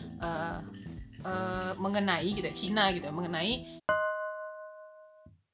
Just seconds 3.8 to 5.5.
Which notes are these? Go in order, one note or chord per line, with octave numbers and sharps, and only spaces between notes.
D#5 C6 F#6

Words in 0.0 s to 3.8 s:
Uh, uh, mengenai gitu ya Cina gitu ya mengenai